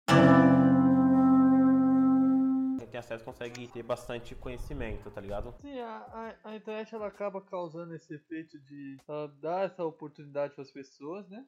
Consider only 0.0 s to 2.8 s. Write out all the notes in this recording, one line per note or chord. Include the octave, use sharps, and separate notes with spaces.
F#1 C#3 E3 C4 E4 D5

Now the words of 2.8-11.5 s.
Quem tem acesso consegue ter bastante conhecimento, tá ligado? Sim, a, a, a internet ela acaba causando esse efeito de ela dar essa oportunidade para as pessoas, né?